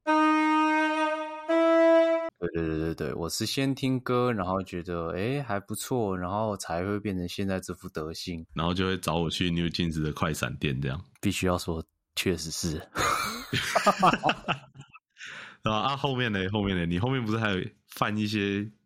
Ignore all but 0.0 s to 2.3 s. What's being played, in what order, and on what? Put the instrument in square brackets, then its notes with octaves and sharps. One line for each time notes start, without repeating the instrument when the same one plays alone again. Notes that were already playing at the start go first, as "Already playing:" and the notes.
[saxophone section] D#4
E4